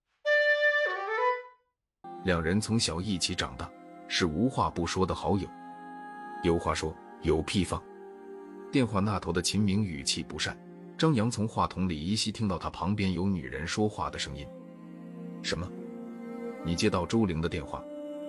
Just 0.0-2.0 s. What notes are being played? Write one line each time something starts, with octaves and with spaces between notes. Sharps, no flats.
D5
F#4
G4
A4
B4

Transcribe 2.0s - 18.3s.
两人从小一起长大，是无话不说的好友。有话说，有屁放。电话那头的秦明语气不善，张扬从话筒里依稀听到他旁边有女人说话的声音。什么？你接到周玲的电话？